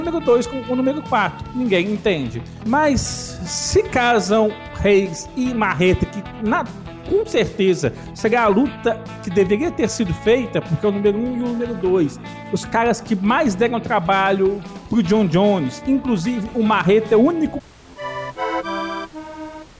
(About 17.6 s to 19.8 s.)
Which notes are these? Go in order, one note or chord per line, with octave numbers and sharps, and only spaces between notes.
F2
C3 D5 B5
E4 A4 C5 F#5 B5
G3 E4 D6 G6
D#4